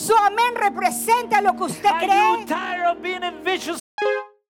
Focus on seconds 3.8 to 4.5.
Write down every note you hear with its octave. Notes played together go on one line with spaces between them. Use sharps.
G#4 C5 G#5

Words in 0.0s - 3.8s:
Su amén representa lo que usted Are you cree. tired of being in vicious